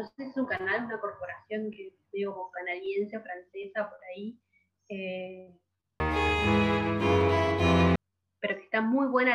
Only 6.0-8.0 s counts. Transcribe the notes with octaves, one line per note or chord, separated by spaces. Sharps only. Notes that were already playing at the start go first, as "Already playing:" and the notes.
Already playing: D#2 D#3
G#4
G#2 E3
F#2 C#3 E3 F4
E4
F2 C3 E3 F4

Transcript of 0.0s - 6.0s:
sé si es un canal, una corporación que digo canadiense o francesa por ahí, eh,